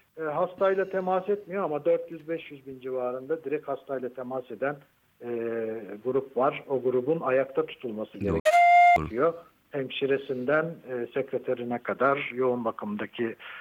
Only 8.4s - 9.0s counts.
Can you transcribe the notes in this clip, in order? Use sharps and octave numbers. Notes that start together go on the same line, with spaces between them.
D#5
F5